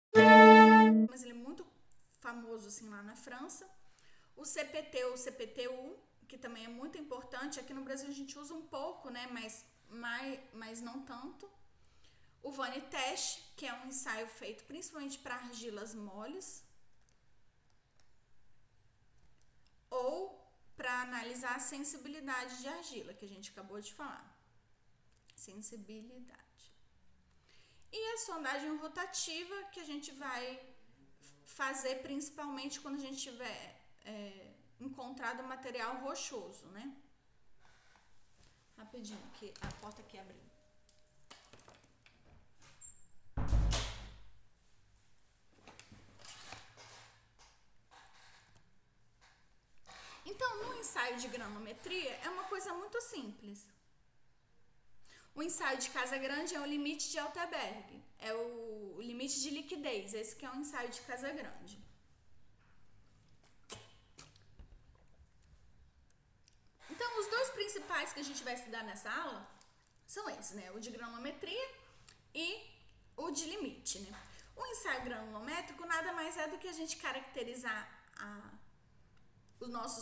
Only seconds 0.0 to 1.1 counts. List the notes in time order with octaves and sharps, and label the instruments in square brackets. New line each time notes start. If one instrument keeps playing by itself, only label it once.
[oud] A3 A#3 D#4 [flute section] A4